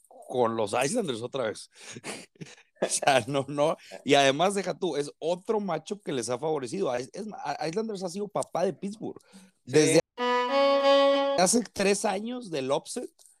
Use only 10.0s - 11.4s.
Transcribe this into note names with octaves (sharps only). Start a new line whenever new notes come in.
B3
C#4
C#4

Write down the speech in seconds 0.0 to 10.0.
con los Islanders otra vez. o sea, no, no. Y además, deja tú, es otro macho que les ha favorecido. Es, Islanders ha sido papá de Pittsburgh. Desde